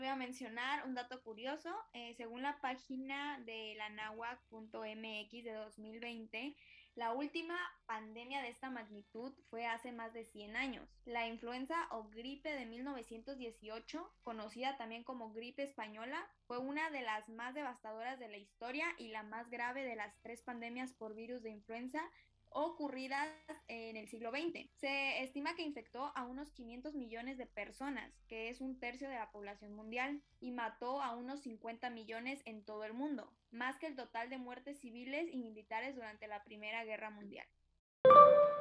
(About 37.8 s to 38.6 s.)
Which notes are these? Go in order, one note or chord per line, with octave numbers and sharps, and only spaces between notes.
C5
D6
D5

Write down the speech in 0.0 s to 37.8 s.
voy a mencionar un dato curioso. Eh, según la página de la NAWAC.mx de 2020, la última pandemia de esta magnitud fue hace más de 100 años. La influenza o gripe de 1918, conocida también como gripe española, fue una de las más devastadoras de la historia y la más grave de las tres pandemias por virus de influenza ocurridas en el siglo XX. Se estima que infectó a unos 500 millones de personas, que es un tercio de la población mundial, y mató a unos 50 millones en todo el mundo, más que el total de muertes civiles y militares durante la Primera Guerra Mundial.